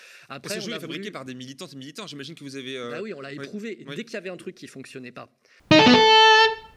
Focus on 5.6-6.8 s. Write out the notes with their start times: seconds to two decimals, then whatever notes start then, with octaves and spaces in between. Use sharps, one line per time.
5.71 D#4
5.79 A4
5.86 B3
5.94 A4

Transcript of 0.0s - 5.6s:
Après, ce on jeu a est fabriqué voulu- par des militantes et militants. J'imagine que vous avez. bah oui, on l'a oui. éprouvé. Oui. Dès qu'il y avait un truc qui fonctionnait pas,